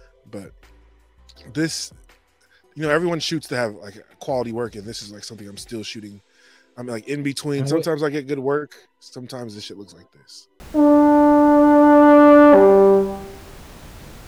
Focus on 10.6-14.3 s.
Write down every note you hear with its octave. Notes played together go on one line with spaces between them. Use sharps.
D4
G3